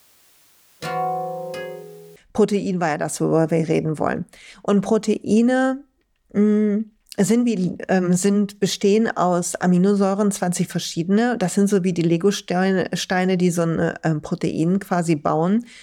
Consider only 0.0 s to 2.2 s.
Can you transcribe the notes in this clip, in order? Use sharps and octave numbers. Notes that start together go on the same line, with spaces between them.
E3 F#3 F4 F#4 C5
G#4